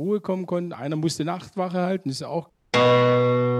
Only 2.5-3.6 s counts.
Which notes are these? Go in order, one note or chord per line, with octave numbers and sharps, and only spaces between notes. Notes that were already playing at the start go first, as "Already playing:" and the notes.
B2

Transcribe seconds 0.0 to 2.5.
Ruhe kommen konnten. Einer musste Nachtwache halten, ist ja auch